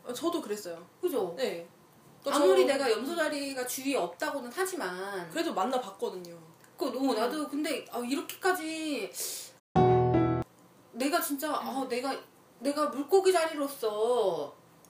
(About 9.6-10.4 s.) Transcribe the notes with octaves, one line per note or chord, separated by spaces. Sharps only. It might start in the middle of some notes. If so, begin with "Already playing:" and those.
E2 B2 F#4
E4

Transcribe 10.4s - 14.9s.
내가 진짜 아, 내가 내가 물고기 자리로서